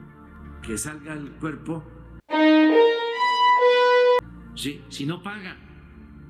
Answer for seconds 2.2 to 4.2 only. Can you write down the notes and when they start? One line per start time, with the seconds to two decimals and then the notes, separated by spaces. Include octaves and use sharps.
2.33 D#4
2.75 A#4
3.16 B5
3.59 B4